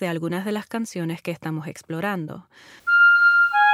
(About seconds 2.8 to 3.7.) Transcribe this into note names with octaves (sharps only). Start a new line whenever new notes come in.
F6
F6
G#5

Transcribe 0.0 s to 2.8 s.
de algunas de las canciones que estamos explorando.